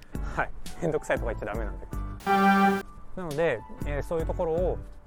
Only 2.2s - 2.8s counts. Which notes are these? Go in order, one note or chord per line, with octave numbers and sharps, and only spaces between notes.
G3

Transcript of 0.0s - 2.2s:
はい。めんどくさいとか言っちゃダメなんで。